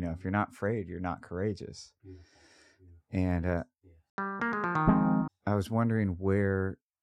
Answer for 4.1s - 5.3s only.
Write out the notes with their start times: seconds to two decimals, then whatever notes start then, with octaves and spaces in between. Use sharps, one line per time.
4.18 G3
4.41 A#3
4.53 G#3
4.64 F3
4.75 D#3
4.87 F3 G#3 C4